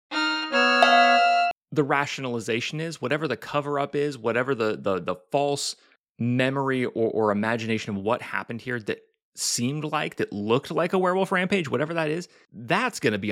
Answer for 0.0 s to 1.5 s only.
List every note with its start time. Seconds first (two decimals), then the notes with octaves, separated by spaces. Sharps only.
0.11 D#4 F6
0.53 B3 C#5 E6 F6
0.82 F5